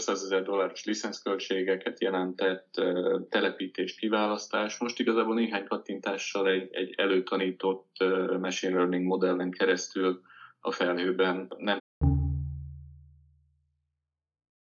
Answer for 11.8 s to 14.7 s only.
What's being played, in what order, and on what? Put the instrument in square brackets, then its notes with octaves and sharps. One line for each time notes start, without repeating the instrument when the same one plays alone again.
[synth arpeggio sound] D#2 C#3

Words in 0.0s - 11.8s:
százezer dolláros licenszköltségeket jelentett, telepítés, kiválasztás. Most igazából néhány kattintással egy, egy előtanított machine learning modellen keresztül a felhőben nem